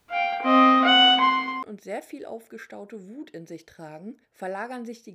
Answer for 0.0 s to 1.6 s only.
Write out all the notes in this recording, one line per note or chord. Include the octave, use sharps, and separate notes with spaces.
F5 G5
C4 D#5
F#5
C6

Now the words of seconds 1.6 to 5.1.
und sehr viel aufgestaute Wut in sich tragen, verlagern sich die